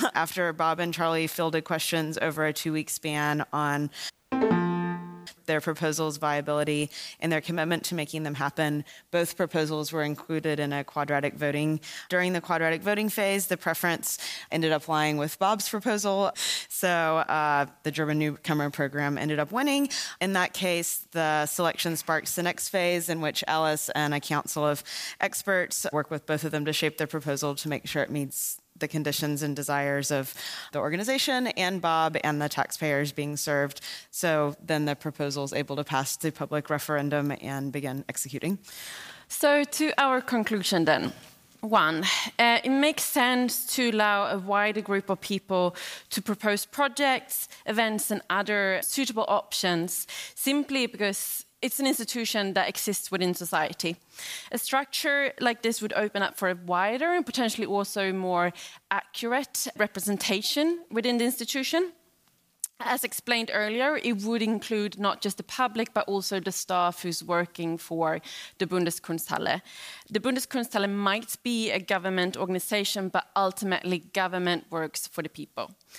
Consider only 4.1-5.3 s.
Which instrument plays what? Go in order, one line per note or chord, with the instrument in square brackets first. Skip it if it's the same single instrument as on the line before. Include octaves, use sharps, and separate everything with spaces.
[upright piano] C4
A3
F3